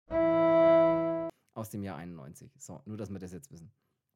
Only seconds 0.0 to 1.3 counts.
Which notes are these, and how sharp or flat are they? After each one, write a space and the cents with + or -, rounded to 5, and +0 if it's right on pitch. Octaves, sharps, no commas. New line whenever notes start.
E3 +5 E4 +0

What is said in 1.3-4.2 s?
aus dem Jahr 91. So, nur, dass wir das jetzt wissen.